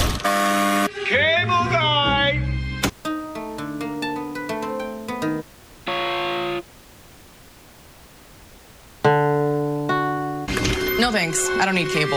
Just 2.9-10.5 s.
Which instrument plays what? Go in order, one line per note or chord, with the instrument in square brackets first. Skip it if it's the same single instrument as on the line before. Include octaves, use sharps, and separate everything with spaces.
[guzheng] D#4
A3
D3
A#3
A5
B3
B4
A3
C4
G5
B3
D#3
[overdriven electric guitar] F4 C#5
[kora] D3
F#4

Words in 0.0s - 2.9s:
guy!